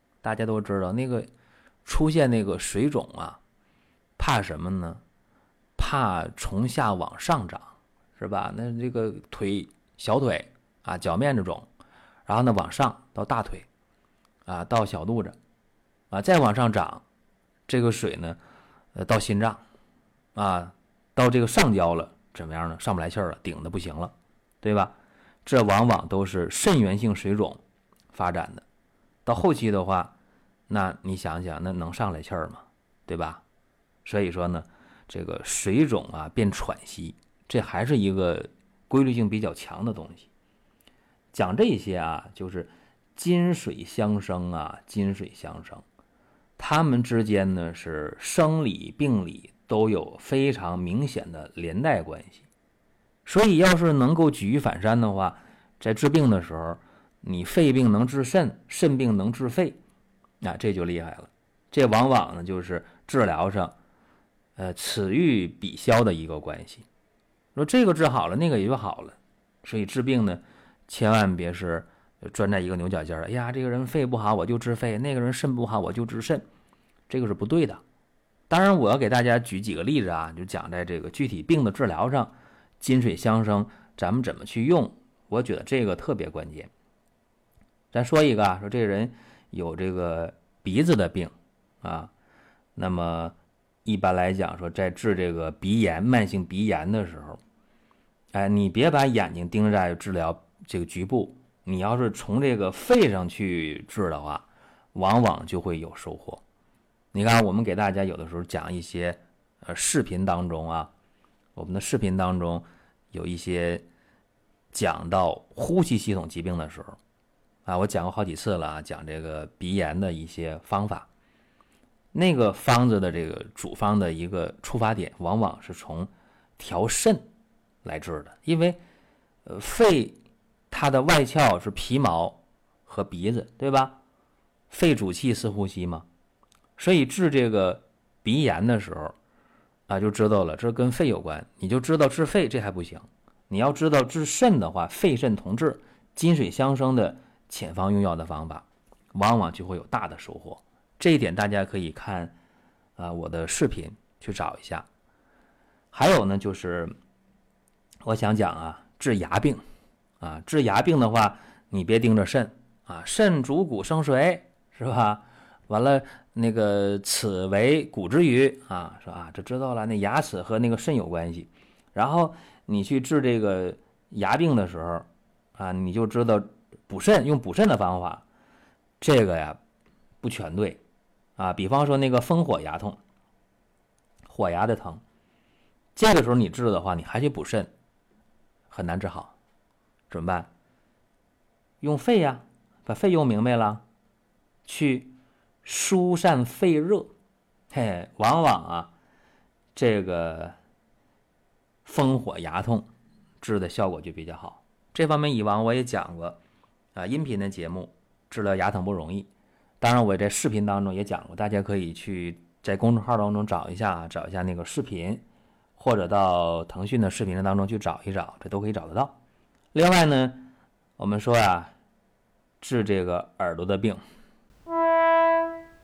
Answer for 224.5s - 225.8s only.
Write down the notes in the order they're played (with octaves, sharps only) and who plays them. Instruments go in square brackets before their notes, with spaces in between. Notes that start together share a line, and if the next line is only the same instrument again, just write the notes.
[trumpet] E4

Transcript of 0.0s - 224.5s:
大家都知道那个出现那个水肿啊，怕什么呢？怕从下往上涨，是吧？那这个腿、小腿啊，脚面这种，然后呢往上到大腿，啊到小肚子，啊再往上涨，这个水呢，呃到心脏，啊到这个上焦了，怎么样呢？上不来气儿了，顶的不行了，对吧？这往往都是肾源性水肿发展的。到后期的话，那你想想，那能上来气儿吗？对吧？所以说呢，这个水肿啊变喘息，这还是一个规律性比较强的东西。讲这些啊，就是金水相生啊，金水相生，它们之间呢是生理病理都有非常明显的连带关系。所以，要是能够举一反三的话，在治病的时候。你肺病能治肾，肾病能治肺，那这就厉害了。这往往呢就是治疗上，呃，此愈彼消的一个关系。说这个治好了，那个也就好了。所以治病呢，千万别是钻在一个牛角尖儿。哎呀，这个人肺不好，我就治肺；那个人肾不好，我就治肾，这个是不对的。当然，我要给大家举几个例子啊，就讲在这个具体病的治疗上，金水相生，咱们怎么去用？我觉得这个特别关键。咱说一个啊，说这个人有这个鼻子的病啊，那么一般来讲说，在治这个鼻炎、慢性鼻炎的时候，哎，你别把眼睛盯在治疗这个局部，你要是从这个肺上去治的话，往往就会有收获。你看，我们给大家有的时候讲一些呃视频当中啊，我们的视频当中有一些讲到呼吸系统疾病的时候。啊，我讲过好几次了啊，讲这个鼻炎的一些方法。那个方子的这个主方的一个出发点，往往是从调肾来治的，因为呃肺它的外窍是皮毛和鼻子，对吧？肺主气是呼吸嘛，所以治这个鼻炎的时候啊，就知道了，这跟肺有关。你就知道治肺这还不行，你要知道治肾的话，肺肾同治，金水相生的。遣方用药的方法，往往就会有大的收获。这一点大家可以看啊我的视频去找一下。还有呢，就是我想讲啊，治牙病啊，治牙病的话，你别盯着肾啊，肾主骨生髓，是吧？完了那个此为骨之余啊，说啊，这知道了，那牙齿和那个肾有关系。然后你去治这个牙病的时候啊，你就知道。补肾用补肾的方法，这个呀不全对啊。比方说那个风火牙痛，火牙的疼，这个时候你治的话，你还去补肾，很难治好，怎么办？用肺呀，把肺用明白了，去疏散肺热，嘿，往往啊这个风火牙痛治的效果就比较好。这方面以往我也讲过。啊，音频的节目治疗牙疼不容易。当然，我在视频当中也讲过，大家可以去在公众号当中找一下，找一下那个视频，或者到腾讯的视频当中去找一找，这都可以找得到。另外呢，我们说啊，治这个耳朵的病